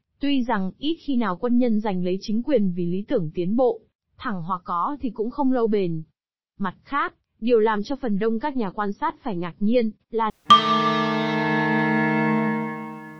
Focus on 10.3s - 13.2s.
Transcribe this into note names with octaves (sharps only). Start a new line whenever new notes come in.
D#3 A3 D6